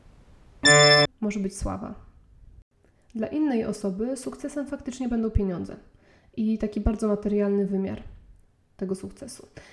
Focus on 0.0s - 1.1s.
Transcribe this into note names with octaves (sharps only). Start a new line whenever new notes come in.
D3 A6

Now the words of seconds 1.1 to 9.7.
może być sława. Dla innej osoby sukcesem faktycznie będą pieniądze i taki bardzo materialny wymiar tego sukcesu.